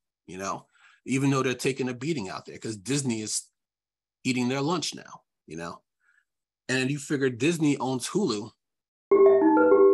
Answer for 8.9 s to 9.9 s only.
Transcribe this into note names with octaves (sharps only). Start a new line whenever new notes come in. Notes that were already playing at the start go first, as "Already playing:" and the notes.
G4
E5
D#4
B4
G4